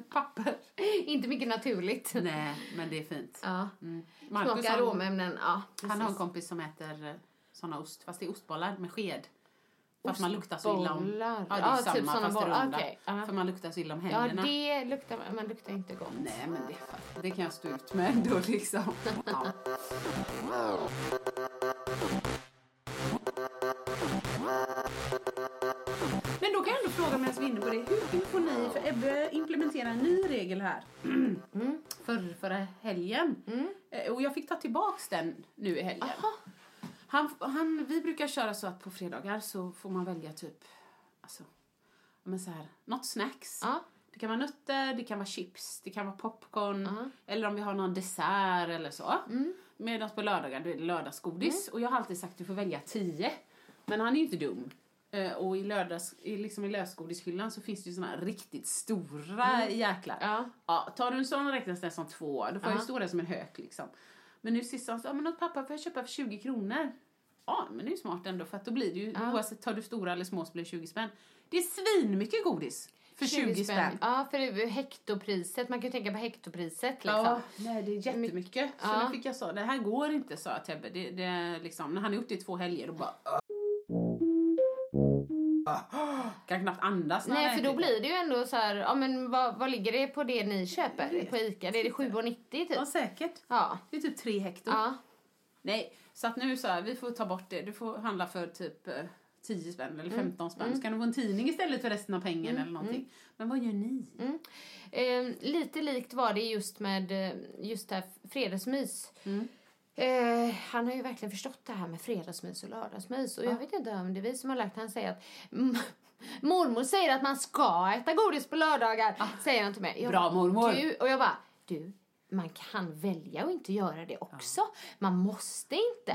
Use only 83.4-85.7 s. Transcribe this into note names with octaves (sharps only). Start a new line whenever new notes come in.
G#4
A#1
E4
C5
C#2
D#4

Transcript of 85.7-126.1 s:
"Åh, kan knappt andas Nej, för då blir det ju ändå så här, ja men vad, vad ligger det på det ni köper på Ica? Det är det 7,90 typ? Ja, säkert. Ja. Det är typ tre hekto. Ja. Nej, så att nu så här, vi får ta bort det. Du får handla för typ eh, 10 spänn eller 15 spänn. Så kan du få en tidning istället för resten av pengen eller någonting. Men vad gör ni? Mm. Eh, lite likt var det just med eh, just det här fredagsmys. Eh, han har ju verkligen förstått det här med fredagsmys och lördagsmys. Och jag vet inte om det är vi som har lagt han säger att mm, mormor säger att man ska äta godis på lördagar. Säger han till mig. Jag Bra, bara, mormor. Du, och jag bara, du, man kan välja att inte göra det också. Man måste inte.